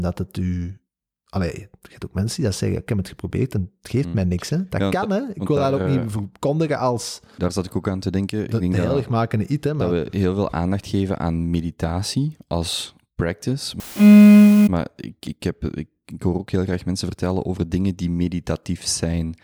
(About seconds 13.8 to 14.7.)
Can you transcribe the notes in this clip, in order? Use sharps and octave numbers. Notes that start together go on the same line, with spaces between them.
G#3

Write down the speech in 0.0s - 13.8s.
dat het u... Allee, je hebt ook mensen die dat zeggen, ik heb het geprobeerd en het geeft Hmm. mij niks. Hè. Dat Ja, kan, hè. Ik wil dat daar, ook eh, niet verkondigen als Daar zat ik ook aan te denken. Ik de, denk de dat, heiligmakende iets, hè. Maar dat we heel veel aandacht geven aan meditatie als practice.